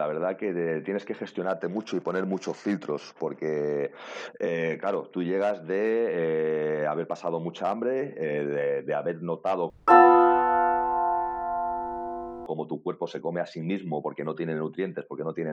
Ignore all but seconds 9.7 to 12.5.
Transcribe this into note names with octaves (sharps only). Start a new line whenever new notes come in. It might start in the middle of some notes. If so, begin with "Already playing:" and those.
B3 F4 A5 E6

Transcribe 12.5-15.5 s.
cómo tu cuerpo se come a sí mismo porque no tiene nutrientes, porque no tiene